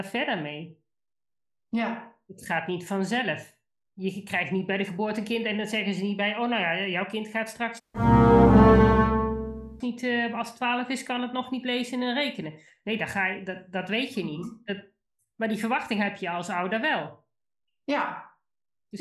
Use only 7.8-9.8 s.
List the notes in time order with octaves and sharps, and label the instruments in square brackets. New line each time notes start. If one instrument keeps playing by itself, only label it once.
[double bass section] C2 A#2 A#3
A3